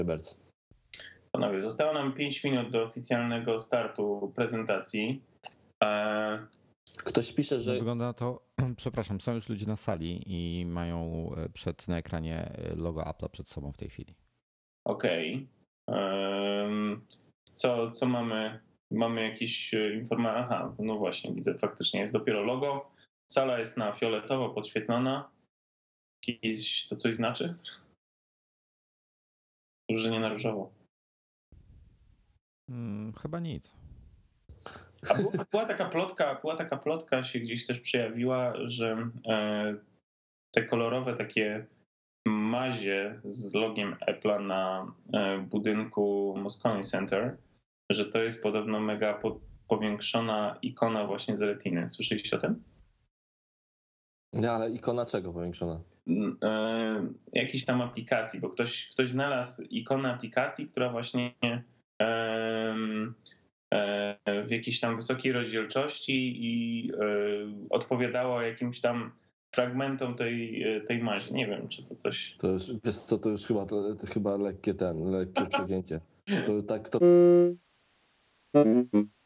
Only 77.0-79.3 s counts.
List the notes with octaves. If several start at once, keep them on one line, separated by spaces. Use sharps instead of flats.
F3
D3
A2
B2
G#2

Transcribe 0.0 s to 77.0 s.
Birds. Panowie, zostało nam 5 minut do oficjalnego startu prezentacji. E, Ktoś pisze, że Wygląda na to, przepraszam, są już ludzie na sali i mają e, przed na ekranie e, logo Apple'a przed sobą w tej chwili. Okej. Em, Co, co mamy? Mamy jakieś informacje? Aha, no właśnie, widzę, faktycznie jest dopiero logo. Sala jest na fioletowo podświetlona. Jakieś, to coś znaczy? Że nie na różowo. Hmm, chyba nic. A była, była taka plotka, była taka plotka się gdzieś też przejawiła, że e, te kolorowe takie mazie z logiem Apple'a na e, budynku Moscone Center, że to jest podobno mega po, powiększona ikona właśnie z retiny. Słyszeliście o tym? Nie, ale ikona czego powiększona? Mm, E, jakiejś tam aplikacji, bo ktoś, ktoś znalazł ikonę aplikacji, która właśnie e, w jakiejś tam wysokiej rozdzielczości i odpowiadała jakimś tam fragmentom tej, e, tej mazi. Nie wiem, czy to coś. To już, wiesz co, to już chyba, to, to chyba lekkie ten, lekkie przegięcie. To tak, to